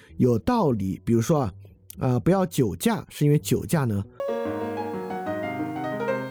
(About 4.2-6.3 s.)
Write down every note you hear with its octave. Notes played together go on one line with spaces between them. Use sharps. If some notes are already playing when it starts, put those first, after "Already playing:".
Already playing: C#5
A#3
G#2
A#3
A#3 G#5
F#3
F#3 F#5
G#2 D#5
C3 F5
D#3
C3 F#5
D#5
G#3
A#4
C3 C5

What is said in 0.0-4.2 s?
有道理，比如说啊，啊，不要酒驾，是因为酒驾呢